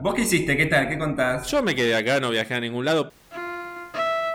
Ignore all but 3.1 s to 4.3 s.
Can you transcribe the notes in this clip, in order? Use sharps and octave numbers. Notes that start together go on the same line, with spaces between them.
F4
E5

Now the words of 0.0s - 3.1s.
¿Vos qué hiciste? ¿Qué tal? ¿Qué contás? Yo me quedé acá, no viajé a ningún lado.